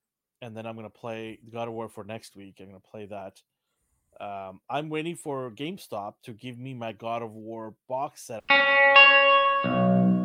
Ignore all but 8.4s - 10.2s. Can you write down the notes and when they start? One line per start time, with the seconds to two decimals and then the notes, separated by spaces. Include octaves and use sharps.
8.50 C#4
8.96 C#5
9.64 B1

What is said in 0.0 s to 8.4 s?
and then I'm gonna play God of War for next week. I'm gonna play that. Um, I'm waiting for GameStop to give me my God of War box set.